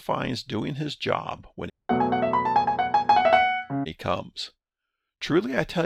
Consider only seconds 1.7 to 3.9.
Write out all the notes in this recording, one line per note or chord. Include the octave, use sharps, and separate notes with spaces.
E2 B2 F#3 A3 F#5
G#5
F#5
E5
B5
A5
G#5
G#5
F#5
G#5
G#5
F#5
E5
F#5
C#3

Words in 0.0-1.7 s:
finds doing his job when